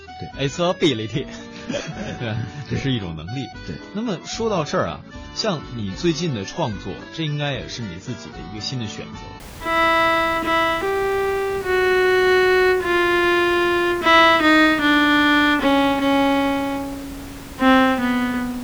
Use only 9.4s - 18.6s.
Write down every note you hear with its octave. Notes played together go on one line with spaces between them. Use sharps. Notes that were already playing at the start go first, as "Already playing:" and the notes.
E4
E4
G4
F#4
F4
E4
D#4
D4
C#4
C#4
C4
B3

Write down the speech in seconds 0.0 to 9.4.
对，it's a ability，对，这是一种能力。对，那么说到这儿啊，像你最近的创作，这应该也是你自己的一个新的选择。